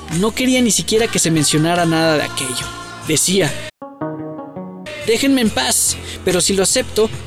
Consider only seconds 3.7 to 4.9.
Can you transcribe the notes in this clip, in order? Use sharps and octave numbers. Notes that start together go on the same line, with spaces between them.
C#4
D#3 D#4 F#4
D#3
C#4
F#3